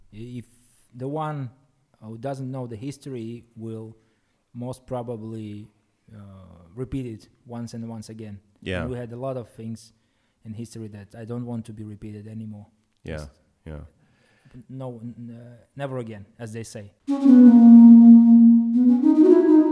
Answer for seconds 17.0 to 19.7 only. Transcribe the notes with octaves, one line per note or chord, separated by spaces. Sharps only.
C#4
C#4
B3
A#3
B3
C#4
D#4
D#4
F#4
E4
D#4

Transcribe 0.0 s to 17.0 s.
If the one who doesn't know the history will most probably uh, repeat it once and once again. Yeah. And we had a lot of things in history that I don't want to be repeated anymore. Yeah, Just yeah. no, n- uh, never again, as they say.